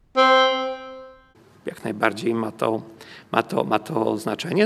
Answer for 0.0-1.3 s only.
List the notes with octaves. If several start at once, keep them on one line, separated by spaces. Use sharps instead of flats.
C4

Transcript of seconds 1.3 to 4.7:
jak najbardziej ma to, ma, to, ma to znaczenie.